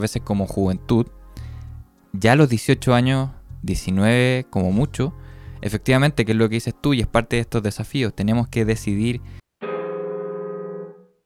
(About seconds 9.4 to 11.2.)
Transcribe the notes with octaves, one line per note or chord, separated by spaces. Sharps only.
E3 F#3 G#4 C5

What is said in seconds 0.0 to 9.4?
veces como juventud, ya a los 18 años, 19 como mucho, efectivamente, que es lo que dices tú y es parte de estos desafíos, tenemos que decidir